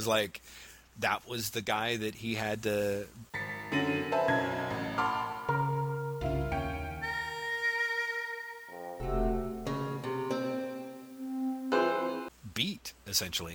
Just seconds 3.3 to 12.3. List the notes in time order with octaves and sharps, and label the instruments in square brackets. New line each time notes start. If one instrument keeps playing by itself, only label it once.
[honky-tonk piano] G#1 A6 B6 C#7
F#2 D3 A6 A#6 D#7 F#7
B4 C5 E5 G#5 A5
B1 F#2 G#6
A1
F#5 A5 B5 C6 D6 F6
[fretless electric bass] C#3 [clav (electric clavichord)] A#4
[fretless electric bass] C2 G2 C#3 [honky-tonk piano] E4 F4 F5
[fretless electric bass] D#2 [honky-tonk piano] C#4 G5 C#7
[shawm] A#4
[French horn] F2
[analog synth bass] E1 [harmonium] C3 [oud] A3 A4 [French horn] F#4
[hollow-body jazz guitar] C#3
C3
C4
[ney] C4
[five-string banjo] E3 C5 [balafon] F4 G#4